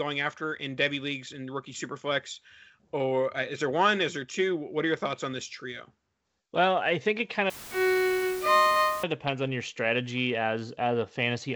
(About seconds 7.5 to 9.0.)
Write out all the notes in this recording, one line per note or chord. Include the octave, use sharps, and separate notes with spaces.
F#4
D#5 C6